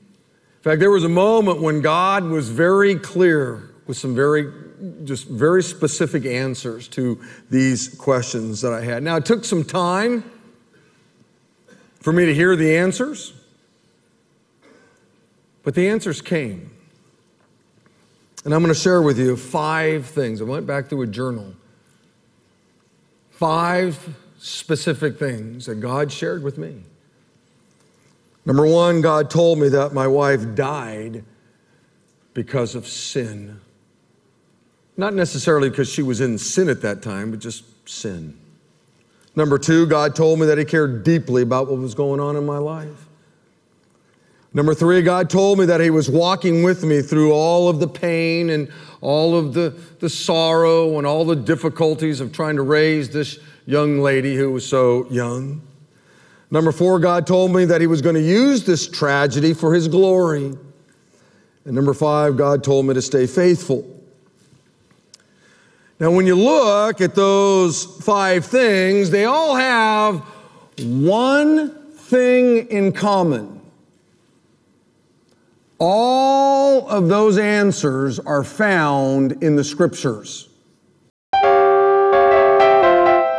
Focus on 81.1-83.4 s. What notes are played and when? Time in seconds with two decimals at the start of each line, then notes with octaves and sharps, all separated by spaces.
81.33 G5
81.43 G4 C#5 F5
82.12 C#5 F5
82.31 E5
82.36 C#5 F5
82.60 E5 G5
82.82 F4 C5 E5
83.06 E5 G5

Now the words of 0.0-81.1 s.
fact, there was a moment when God was very clear with some very, just very specific answers to these questions that I had. Now, it took some time for me to hear the answers, but the answers came. And I'm going to share with you five things. I went back through a journal. Five specific things that God shared with me. Number one, God told me that my wife died because of sin. Not necessarily because she was in sin at that time, but just sin. Number two, God told me that He cared deeply about what was going on in my life. Number three, God told me that He was walking with me through all of the pain and all of the, the sorrow and all the difficulties of trying to raise this young lady who was so young. Number four, God told me that He was going to use this tragedy for His glory. And number five, God told me to stay faithful. Now, when you look at those five things, they all have one thing in common. All of those answers are found in the scriptures.